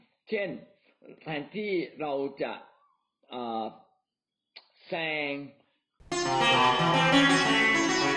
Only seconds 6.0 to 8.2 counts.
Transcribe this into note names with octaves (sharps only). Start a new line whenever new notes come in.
F4
C3
A#3
B2
E3
C4
C#4
F#4
A3
E4
F#4
C#3